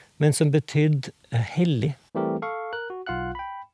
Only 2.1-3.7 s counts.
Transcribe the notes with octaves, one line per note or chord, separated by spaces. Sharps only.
E3 G3 A3 C4 G4 A#4
A4 F5 C#6
A#4 F#6
F#4
B1 F4 F5 F#5 F#6
G5 B5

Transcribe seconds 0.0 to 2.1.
men som betydde hellig.